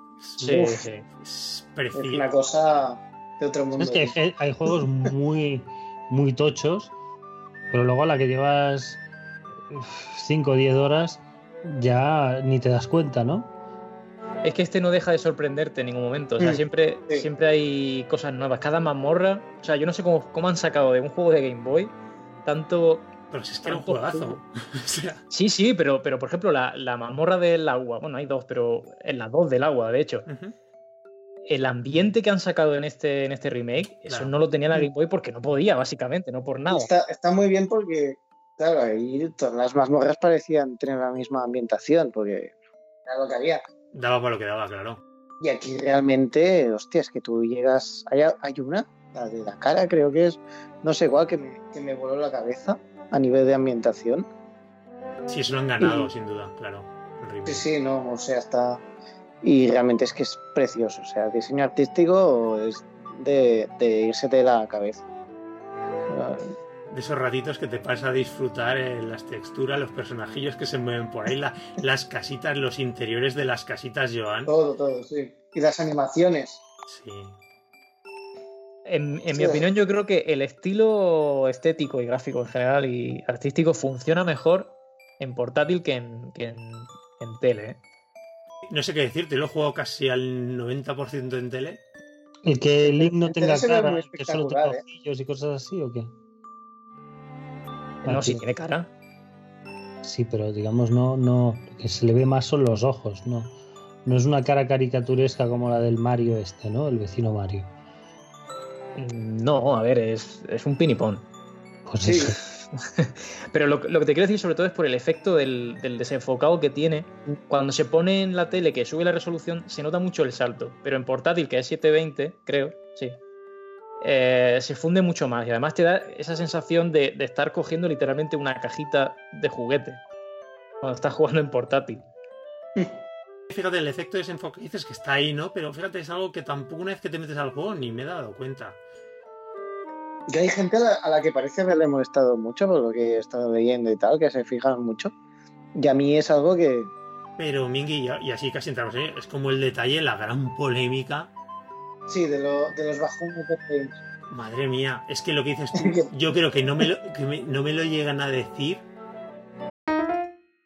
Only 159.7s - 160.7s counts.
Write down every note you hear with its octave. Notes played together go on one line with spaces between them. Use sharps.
D#4
E4
F4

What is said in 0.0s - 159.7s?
es, Sí, Uf. sí. es Es precioso. una cosa de otro mundo. Es que hay, hay juegos muy, muy tochos, pero luego a la que llevas 5 o 10 horas ya ni te das cuenta, ¿no? Es que este no deja de sorprenderte en ningún momento. O sea, Mm, siempre, sí. siempre hay cosas nuevas. Cada mazmorra. O sea, yo no sé cómo, cómo han sacado de un juego de Game Boy tanto. Pero si es que era un juegazo. Sí, sí, pero, pero por ejemplo, la, la mazmorra del agua. Bueno, hay dos, pero en las dos del agua, de hecho. El ambiente que han sacado en este, en este remake, eso Claro. no lo tenía la Game Boy porque no podía, básicamente, no por nada. Está, está muy bien porque, claro, ahí todas las mazmorras parecían tener la misma ambientación, porque era lo que había. Daba para lo que daba, claro. Y aquí realmente, hostia, es que tú llegas. Hay, hay una, la de la cara, creo que es, no sé cuál, que me, que me voló la cabeza a nivel de ambientación. Sí, eso lo han ganado, Y- sin duda, claro. Sí, sí, no, o sea, está. Y realmente es que es precioso, o sea, el diseño artístico es de, de irse de la cabeza. De esos ratitos que te pasa a disfrutar eh, las texturas, los personajillos que se mueven por ahí, la- las casitas, los interiores de las casitas, Joan. Todo, todo, sí. Y las animaciones. Sí. En, en mi opinión, yo creo que el estilo estético y gráfico en general y artístico funciona mejor en portátil que en, que en, en tele. ¿eh? No sé qué decirte, lo he jugado casi al 90% en tele. El que el Link no tenga cara, que solo tenga ¿eh? ojillos y cosas así o qué? No, Ah, si sí. tiene cara. Sí, pero digamos no, no, lo que se le ve más son los ojos, no, no es una cara caricaturesca como la del Mario este, ¿no? El vecino Mario. Mm, No, a ver, es, es un pinipón. Pues Sí. eso. Pero lo, lo que te quiero decir sobre todo es por el efecto del, del desenfocado que tiene. Cuando se pone en la tele que sube la resolución, se nota mucho el salto. Pero en portátil, que es 720, creo, sí, eh, se funde mucho más. Y además te da esa sensación de, de estar cogiendo literalmente una cajita de juguete cuando estás jugando en portátil. Fíjate, el efecto de desenfoque dices que está ahí, ¿no? Pero fíjate, es algo que tampoco una vez que te metes al juego ni me he dado cuenta. Y hay gente a la, a la que parece haberle molestado mucho por lo que he estado leyendo y tal, que se fijan mucho. Y a mí es algo que. Pero Mingy, y y así casi entramos en ello, es como el detalle, la gran polémica. Sí, de, lo, de los bajones de. Madre mía, es que lo que dices tú, yo creo que no me lo, que me- no me lo llegan a decir